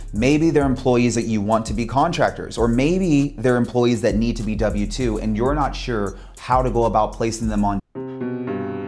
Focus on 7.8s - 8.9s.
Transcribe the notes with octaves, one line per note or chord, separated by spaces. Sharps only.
C3
B2
G2